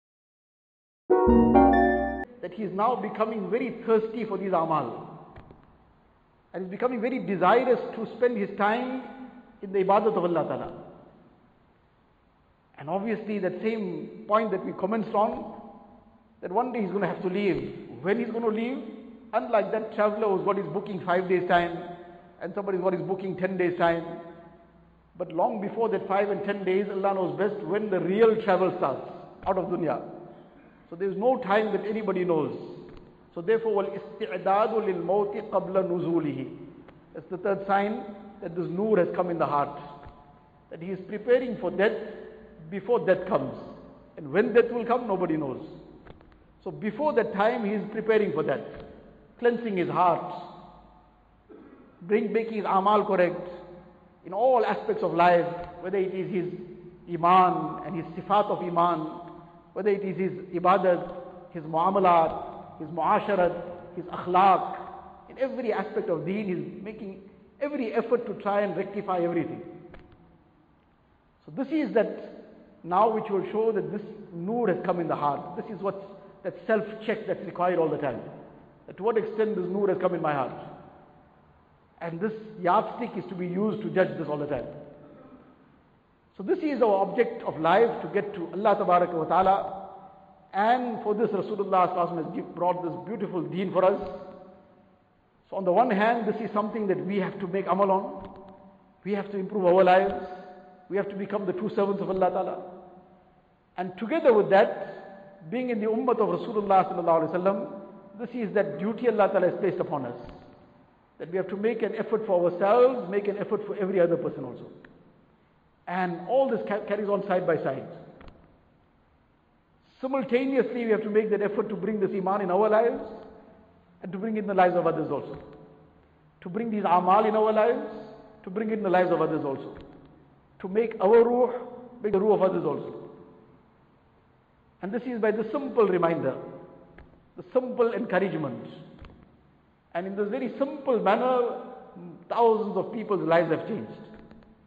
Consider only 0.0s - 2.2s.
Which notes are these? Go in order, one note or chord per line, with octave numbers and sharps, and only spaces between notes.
D#4 F#4 A#4 B4
B1 A#3 D#4 A#5
C#4 F#4 D5 F5 G5
A6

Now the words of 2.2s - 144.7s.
That he is now becoming very thirsty for these amal. And is becoming very desirous to spend his time in the ibadat of Allah Ta'ala. And obviously that same point that we commenced on, that one day he's going to have to leave. When he's going to leave, unlike that traveler who's got his booking five days time, and somebody's got his booking ten days time, but long before that five and ten days, Allah knows best when the real travel starts out of dunya. So there is no time that anybody knows. So therefore, وَالْإِسْتِعْدَادُ لِلْمَوْتِ قَبْلَ نُزُولِهِ That's the third sign that this nur has come in the heart. That he is preparing for death before death comes. And when death will come, nobody knows. So before that time, he is preparing for that. Cleansing his heart. Bring, making his amal correct. In all aspects of life, whether it is his iman and his sifat of iman, whether it is his ibadat, his muamalat, his muasharat, his akhlaq, in every aspect of deen, he's making every effort to try and rectify everything. So this is that now which will show that this nur has come in the heart. This is what that self-check that's required all the time. That to what extent this nur has come in my heart. And this yardstick is to be used to judge this all the time. So this is our object of life to get to Allah wa ta'ala. And for this Rasulullah has brought this beautiful deen for us. So on the one hand, this is something that we have to make amal on. We have to improve our lives. We have to become the true servants of Allah Ta'ala. And together with that, being in the ummah of Rasulullah Sallallahu Alaihi Wasallam, this is that duty Allah Ta'ala has placed upon us. That we have to make an effort for ourselves, make an effort for every other person also. And all this carries on side by side. Simultaneously, we have to make that effort to bring this Iman in our lives and to bring it in the lives of others also. To bring these Amal in our lives, to bring it in the lives of others also. To make our ruh, make the ruh of others also. And this is by the simple reminder, the simple encouragement. And in this very simple manner, thousands of people's lives have changed.